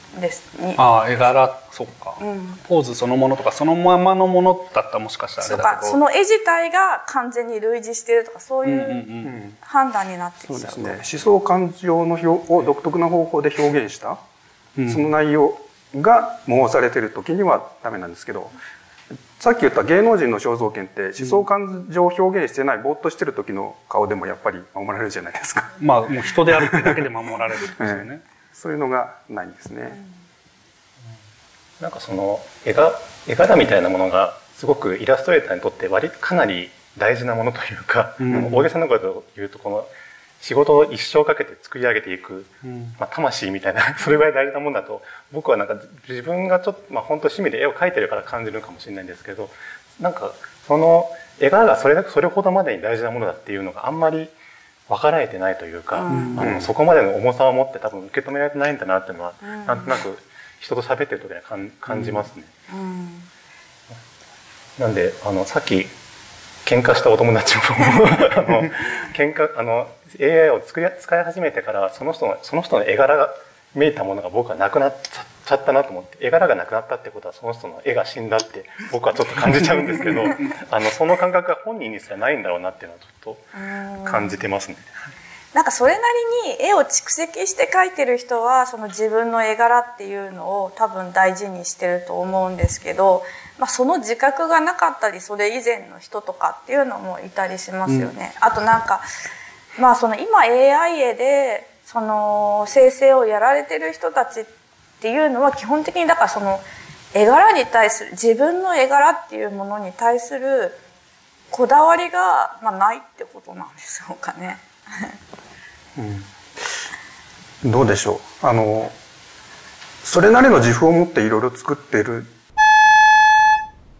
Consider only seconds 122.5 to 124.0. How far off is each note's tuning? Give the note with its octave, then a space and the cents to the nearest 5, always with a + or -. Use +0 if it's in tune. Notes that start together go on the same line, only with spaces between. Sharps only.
A5 -40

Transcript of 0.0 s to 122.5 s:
ですね。ああ、絵柄、そっか、うんポーズそのものとか、そのままのものだったらもしかしたらあそうれだけど。かその絵自体が完全に類似してるとかそういうんうんう。うんうん判断になってきちゃう。そうですね。思想感情の表を独特な方法で表現した、うんその内容が模倣されてる時にはダメなんですけど、さっき言った芸能人の肖像権って思想感情を表現してないぼーっとしてる時の顔でもやっぱり守られるじゃないですか。まあ、もう人であるってだけで守られるんですよね。そういうのがないんですね。なんかその絵が絵柄みたいなものがすごくイラストレーターにとって割とかなり大事なものというか、うん。大げさなことを言うとこの仕事を一生かけて作り上げていく、うん。まあ、魂みたいな それぐらい大事なものだと僕はなんか自分がちょっと、まあ、本当趣味で絵を描いてるから感じるかもしれないんですけどなんかその絵柄がそれそれほどまでに大事なものだっていうのがあんまり分かられてないというか、うん。あのそこまでの重さを持って多分受け止められてないんだなっていうのは、うん。なんとなく人と喋ってる時には感感じますね。うん。なんであのさっき喧嘩したお友達もあの喧嘩あの AI を作り使い始めてからその人のその人の絵柄が 見えたものが僕はなくなっちゃったなと思って絵柄がなくなったってことはその人の絵が死んだって僕はちょっと感じちゃうんですけどあのその感覚が本人にすらないんだろうなっていうのはちょっうんと感じてますね。なんかそれなりに絵を蓄積して描いてる人はその自分の絵柄っていうのを多分大事にしてると思うんですけど、まあ、その自覚がなかったりそれ以前の人とかっていうのもいたりしますよね。あとなんか まあその今 AI 絵でその生成をやられてる人たちっ ていうのは基本的にだからその絵柄に対する自分の絵柄っていうものに対するこだわりが、まあ、ないってことなんでしょうかね。どうでしょう。あの、それなりの自負を持っていろいろ作っている